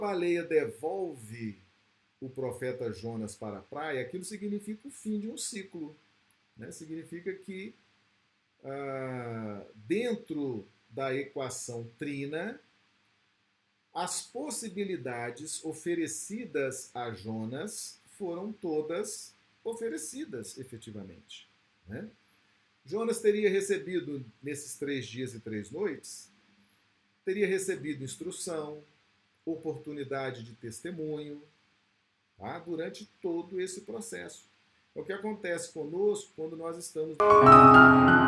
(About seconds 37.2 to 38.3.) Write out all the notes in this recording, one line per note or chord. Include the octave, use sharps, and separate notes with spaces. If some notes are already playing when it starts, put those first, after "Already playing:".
Already playing: G#3 D6
C#6
C3 E6
D#6
F2 F6
F3 F#6